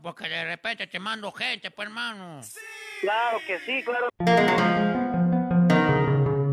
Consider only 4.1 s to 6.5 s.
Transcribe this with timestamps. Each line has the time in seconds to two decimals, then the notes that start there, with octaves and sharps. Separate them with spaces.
4.20 F3
4.27 A#3
4.37 G#3 B3
4.48 F#3
4.58 F3 G#3
4.77 G#3
4.95 B3
5.14 F3
5.32 B3
5.51 F3
5.70 D#3 B3
5.89 C#3
6.07 C#3
6.26 C#3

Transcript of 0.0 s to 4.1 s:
Porque de repente te mando gente, pues, hermano. Claro que sí, claro